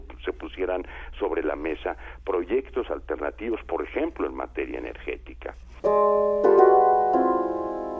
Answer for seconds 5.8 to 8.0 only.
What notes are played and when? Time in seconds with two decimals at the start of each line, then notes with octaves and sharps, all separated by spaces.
5.84 G#3 D5 D6
6.43 F4 G4 A4 B4
6.57 G#3 F#4 B4
7.13 C4 E4 F4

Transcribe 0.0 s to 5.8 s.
se pusieran sobre la mesa proyectos alternativos, por ejemplo, en materia energética.